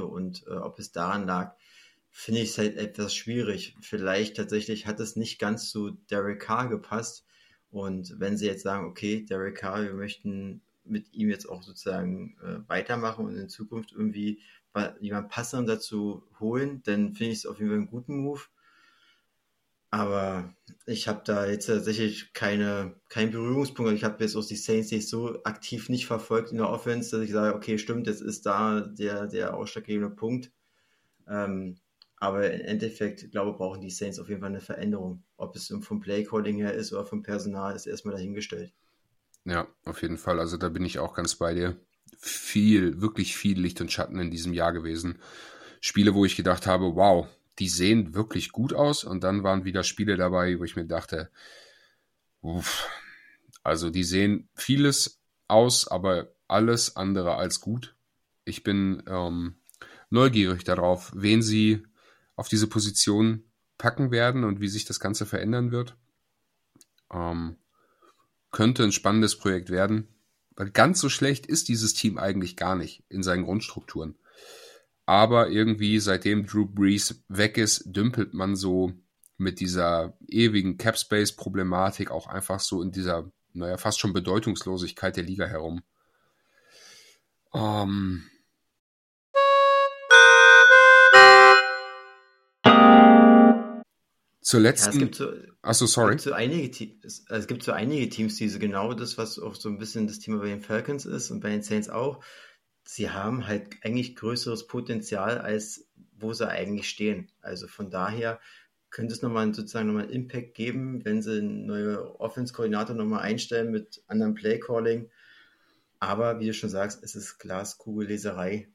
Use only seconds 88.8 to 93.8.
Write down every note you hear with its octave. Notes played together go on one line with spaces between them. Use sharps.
C#5
A#4 C5 D#6 F#6 G6
C5
G4 C5 E6 A#6 D#7
G#3 A#3 C4 G4 D#6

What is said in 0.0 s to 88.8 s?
und äh, ob es daran lag, finde ich es halt etwas schwierig. Vielleicht tatsächlich hat es nicht ganz zu Derek Carr gepasst. Und wenn sie jetzt sagen, okay, Derek Carr, wir möchten mit ihm jetzt auch sozusagen äh, weitermachen und in Zukunft irgendwie jemand passenden dazu holen, dann finde ich es auf jeden Fall einen guten Move. Aber ich habe da jetzt tatsächlich keine, keinen Berührungspunkt. Ich habe jetzt auch die Saints nicht so aktiv nicht verfolgt in der Offense, dass ich sage, okay, stimmt, jetzt ist da der, der ausschlaggebende Punkt. Ähm, aber im Endeffekt, glaube ich, brauchen die Saints auf jeden Fall eine Veränderung. Ob es vom Playcalling her ist oder vom Personal, ist erstmal dahingestellt. Ja, auf jeden Fall. Also da bin ich auch ganz bei dir. Viel, wirklich viel Licht und Schatten in diesem Jahr gewesen. Spiele, wo ich gedacht habe, wow, die sehen wirklich gut aus. Und dann waren wieder Spiele dabei, wo ich mir dachte, uff, also die sehen vieles aus, aber alles andere als gut. Ich bin ähm, neugierig darauf, wen sie auf diese Position packen werden und wie sich das Ganze verändern wird. Ähm, könnte ein spannendes Projekt werden, weil ganz so schlecht ist dieses Team eigentlich gar nicht in seinen Grundstrukturen. Aber irgendwie, seitdem Drew Brees weg ist, dümpelt man so mit dieser ewigen Capspace-Problematik auch einfach so in dieser, naja, fast schon Bedeutungslosigkeit der Liga herum. Ähm,